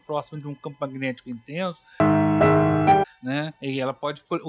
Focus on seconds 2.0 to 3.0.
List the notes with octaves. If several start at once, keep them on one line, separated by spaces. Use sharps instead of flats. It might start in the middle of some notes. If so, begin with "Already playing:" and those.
Already playing: G#2 D#3 G#3 E5
G#2 D#3 G#3 E5
G3 G5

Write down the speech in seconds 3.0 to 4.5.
né? E ela pode